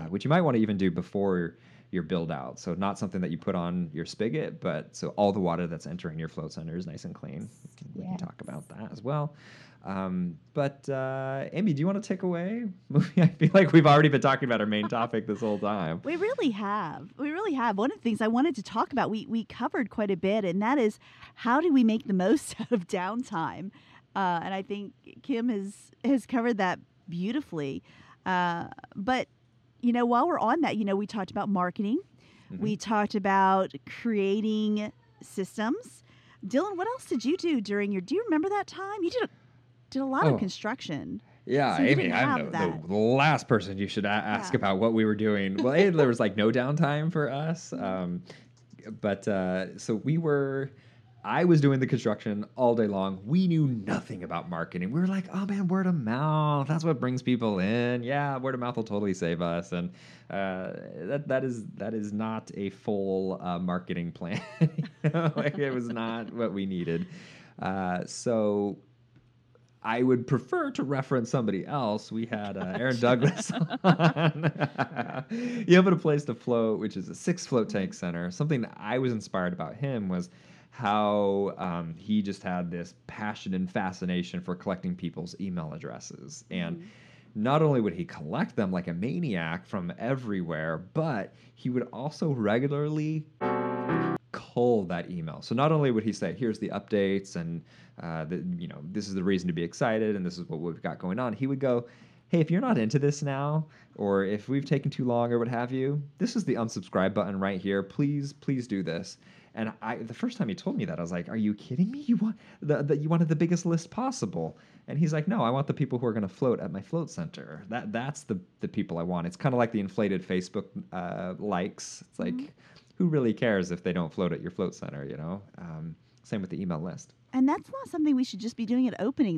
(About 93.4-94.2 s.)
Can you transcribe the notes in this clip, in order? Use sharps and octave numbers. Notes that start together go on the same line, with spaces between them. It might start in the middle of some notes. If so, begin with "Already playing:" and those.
Already playing: B2 G3 C4 F#4 A4
C3 E3 G3 D4 F#4